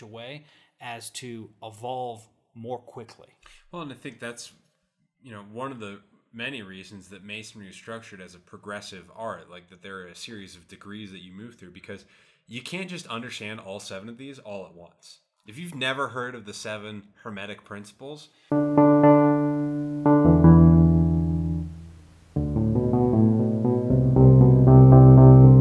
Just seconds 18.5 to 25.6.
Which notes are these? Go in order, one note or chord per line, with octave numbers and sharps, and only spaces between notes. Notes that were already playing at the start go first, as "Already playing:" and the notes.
D3 D4
D3 D4
D3 D4
D3 D4
E2 E3
E2 E3
D2 D3
A2
B2
B2
A2
B2
B2
C2 C3
C2 C3
B2
C2 C3
C2 C3
C2 C3
D3